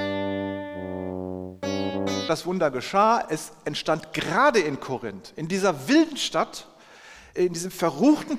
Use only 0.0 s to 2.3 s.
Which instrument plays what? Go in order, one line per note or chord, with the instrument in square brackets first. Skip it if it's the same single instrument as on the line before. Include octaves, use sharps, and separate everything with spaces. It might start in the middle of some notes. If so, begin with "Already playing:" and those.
Already playing: [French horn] G2 [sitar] D4
[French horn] F#2
[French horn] G2 [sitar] C#4
[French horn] G2
[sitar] B3